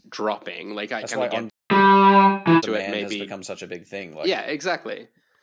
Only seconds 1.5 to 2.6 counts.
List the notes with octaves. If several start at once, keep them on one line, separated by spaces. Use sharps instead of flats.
G3
E3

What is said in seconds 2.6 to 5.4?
to it demand has maybe. become such a big thing. Like, yeah, exactly.